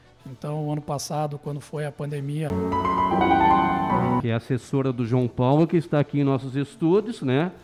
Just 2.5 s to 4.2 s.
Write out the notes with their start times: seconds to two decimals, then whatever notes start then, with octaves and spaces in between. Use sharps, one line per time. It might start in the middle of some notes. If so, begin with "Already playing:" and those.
Already playing: F#2 F#3 A3
2.72 B5
2.85 C6
2.98 B5
3.11 F#2 E3 G3 G5
3.21 F#5
3.31 G5
3.41 A5
3.51 C6
3.90 B2 F#3 B3 B5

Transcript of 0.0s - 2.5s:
Então, ano passado, quando foi a pandemia.